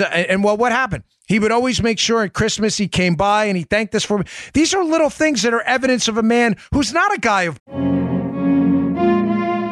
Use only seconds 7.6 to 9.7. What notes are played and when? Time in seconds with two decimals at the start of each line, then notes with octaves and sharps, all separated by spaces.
7.70 F2 C3 F#3 A#3 C#4
8.33 F2 C#3 F#3 A#3 C#4
8.96 A#2 G#3 F4
9.28 F4